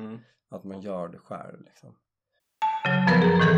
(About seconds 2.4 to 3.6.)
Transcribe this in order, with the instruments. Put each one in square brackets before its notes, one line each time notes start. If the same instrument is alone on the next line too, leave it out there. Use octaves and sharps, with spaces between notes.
[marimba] A5
C#3 F#3
F#2 F3 B3 A#4 B4
G#4 A#5
A2 D#3 E3 A4 G#6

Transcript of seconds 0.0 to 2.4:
Mm. Att man gör det själv liksom.